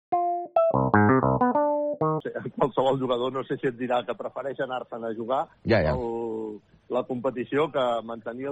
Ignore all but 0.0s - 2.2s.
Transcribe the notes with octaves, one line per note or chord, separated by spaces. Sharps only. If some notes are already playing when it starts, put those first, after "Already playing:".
F4
E5
C2
G#2
C3
C2
B3
D4
D#3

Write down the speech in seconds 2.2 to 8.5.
sigui, qualsevol jugador no sé si et dirà que prefereix anar-se'n a jugar Ja, ja. El, la competició que mantenir